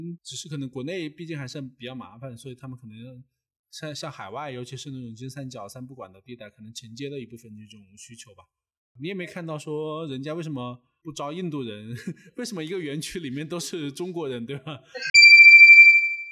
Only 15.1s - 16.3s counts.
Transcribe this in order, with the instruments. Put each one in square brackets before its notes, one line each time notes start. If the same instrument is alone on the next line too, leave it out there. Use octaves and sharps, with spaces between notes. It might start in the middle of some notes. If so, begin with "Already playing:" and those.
[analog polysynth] D7